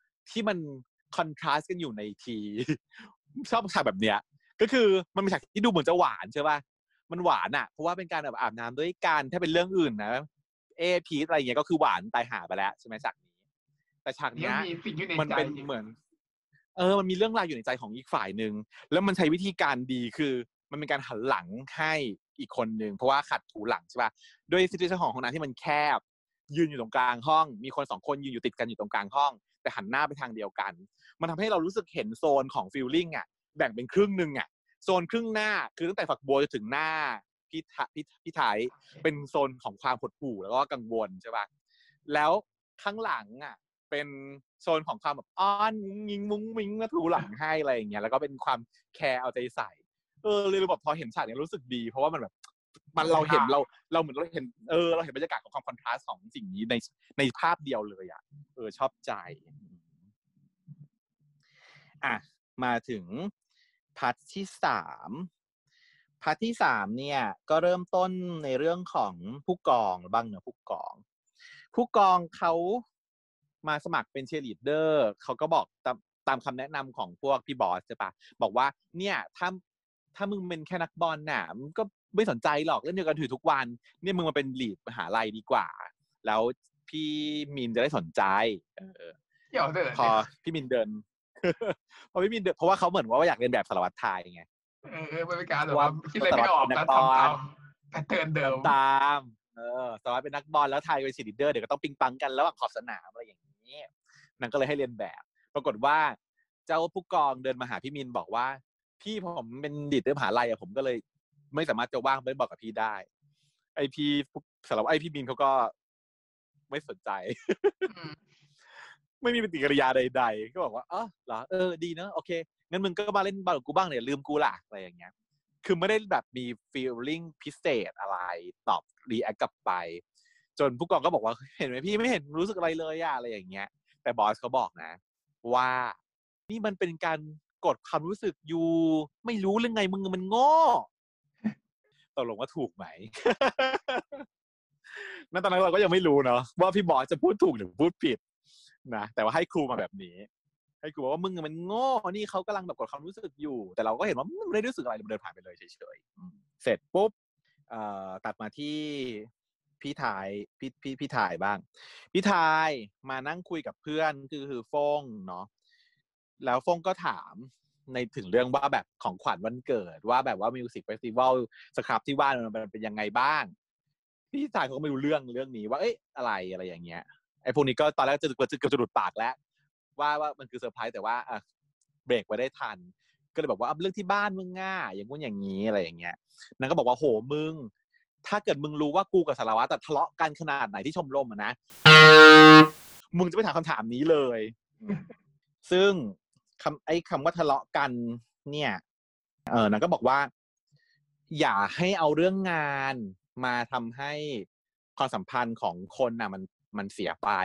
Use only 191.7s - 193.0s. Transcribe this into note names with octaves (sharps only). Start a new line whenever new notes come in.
D#3